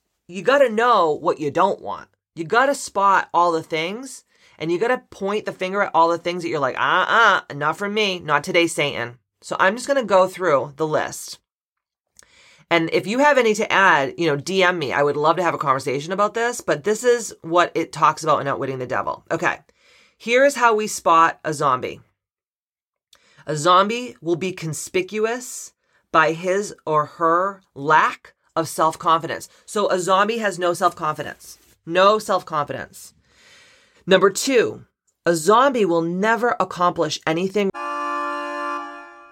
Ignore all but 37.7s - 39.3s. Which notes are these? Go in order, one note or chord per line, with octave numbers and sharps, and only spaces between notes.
D4 F4 D5 G#5 F6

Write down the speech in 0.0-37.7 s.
you got to know what you don't want. You got to spot all the things and you got to point the finger at all the things that you're like, uh uh, not for me, not today, Satan. So I'm just to go through the list. And if you have any to add, you know, DM me. I would love to have a conversation about this, but this is what it talks about in Outwitting the Devil. Okay. Here's how we spot a zombie. A zombie will be conspicuous by his or her lack of self confidence. So a zombie has no self confidence. No self confidence. Number two, a zombie will never accomplish anything